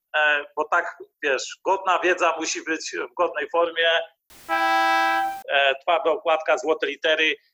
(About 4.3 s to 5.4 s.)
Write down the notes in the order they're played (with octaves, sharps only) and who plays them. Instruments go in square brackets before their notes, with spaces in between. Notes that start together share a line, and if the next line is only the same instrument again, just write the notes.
[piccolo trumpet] E4 [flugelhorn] G5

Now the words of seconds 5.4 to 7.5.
twarda okładka, złote litery.